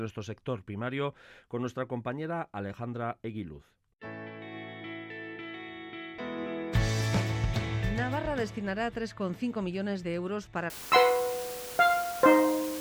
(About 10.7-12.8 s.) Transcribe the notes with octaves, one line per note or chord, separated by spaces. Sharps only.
B4 F#5 C6 E6
F5
D#4 C5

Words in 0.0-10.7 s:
nuestro sector primario con nuestra compañera Alejandra Eguiluz. Destinará 3,5 millones de euros para